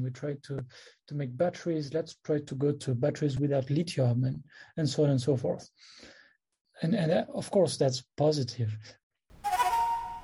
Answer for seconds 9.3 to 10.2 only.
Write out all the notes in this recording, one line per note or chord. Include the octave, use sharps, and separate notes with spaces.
G#5
F#5
B5
F#5
A#5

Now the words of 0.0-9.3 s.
we try to to make batteries. Let's try to go to batteries without lithium, and and so on and so forth and and uh, of course that's positive.